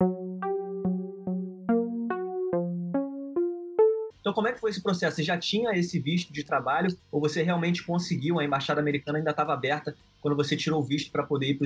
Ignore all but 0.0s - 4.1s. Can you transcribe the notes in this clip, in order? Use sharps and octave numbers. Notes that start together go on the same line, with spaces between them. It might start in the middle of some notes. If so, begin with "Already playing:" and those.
F#3
G4
F#3
F#3
A#3
F#4
F3
C#4
F4
A4